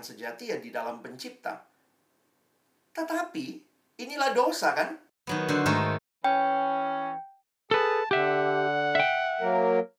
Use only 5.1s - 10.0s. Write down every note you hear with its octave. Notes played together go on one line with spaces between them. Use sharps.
D#3 F#3 B3
D3 F#4 C5
G#2 D#3 A3 A#4
E3 C#4 G5
G#4 A4 B4 A5
D3 G4 E5 F#5
E5 G5
F#3 A#3 A#4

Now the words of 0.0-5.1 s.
sejati ya di dalam pencipta. Tetapi inilah dosa kan?